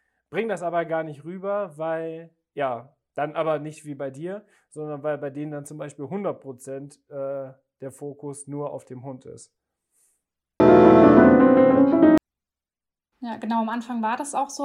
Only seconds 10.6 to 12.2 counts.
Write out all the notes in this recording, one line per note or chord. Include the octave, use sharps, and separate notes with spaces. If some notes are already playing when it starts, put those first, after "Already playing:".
Already playing: E2 B2 F#3 A3 D#4
F4
E4
D4
B3
C4
C4
C4
C4
C#4
E4
D#4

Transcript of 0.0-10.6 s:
bringen das aber gar nicht rüber, weil, ja, dann aber nicht wie bei dir, sondern weil bei denen dann zum Beispiel 100 Prozent äh, der Fokus nur auf dem Hund ist.